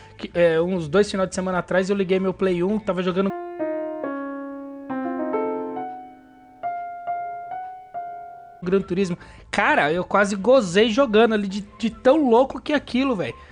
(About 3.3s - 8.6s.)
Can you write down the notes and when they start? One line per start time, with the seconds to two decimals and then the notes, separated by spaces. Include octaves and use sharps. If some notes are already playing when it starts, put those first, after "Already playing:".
Already playing: F4
3.59 D#4
4.03 C#4
4.90 C4
5.04 F4
5.19 D#4
5.33 A4
5.76 F#5
6.63 F5
7.07 F5
7.51 F#5
7.94 F5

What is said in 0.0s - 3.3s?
Que, é, uns dois finais de semana atrás eu liguei meu Play 1, tava jogando